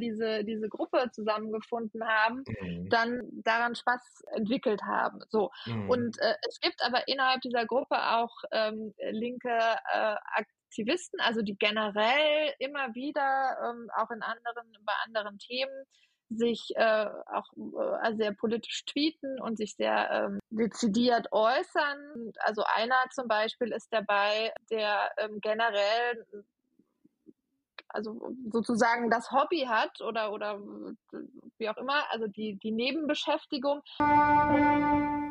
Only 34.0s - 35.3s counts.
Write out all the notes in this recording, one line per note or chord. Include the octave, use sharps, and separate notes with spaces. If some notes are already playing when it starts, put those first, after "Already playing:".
Already playing: D4
D4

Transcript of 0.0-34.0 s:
diese, diese Gruppe zusammengefunden haben, mhm. dann daran Spaß entwickelt haben. So. Mhm. Und äh, es gibt aber innerhalb dieser Gruppe auch ähm, linke äh, Aktivisten, also die generell immer wieder ähm, auch in anderen, bei anderen Themen sich äh, auch äh, sehr politisch tweeten und sich sehr ähm, dezidiert äußern. Also einer zum Beispiel ist dabei, der ähm, generell also sozusagen das Hobby hat oder oder wie auch immer, also die die Nebenbeschäftigung,